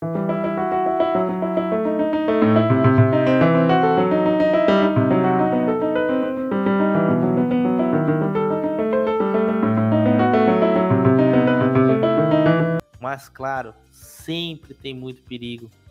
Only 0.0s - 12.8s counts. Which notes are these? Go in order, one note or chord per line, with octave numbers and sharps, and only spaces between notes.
E3
G3
E4
E4
F#4
F#4
E4
E4
F#3
F#3
E4
E4
A3
D#4
D#4
D#4
A3
A2
E4
C3
C3
C3
D#4
C4
E3
C4
F#4
A4
F#3
D#4
D#4
D#4
E4
G3
D#4
C3
F#3
F#4
D#4
B3
A4
D#4
B4
C4
C4
C4
G3
G3
D#4
E3
B2
F#3
B3
B3
F#3
E4
D#3
D#3
G3
A4
D#4
D#4
A3
C5
A4
G3
A3
A3
A2
A2
D#4
B3
F#4
A3
F#3
E4
F#3
C3
C3
D#4
B3
B4
C3
C3
A3
E4
D#3
D#4
E3
E3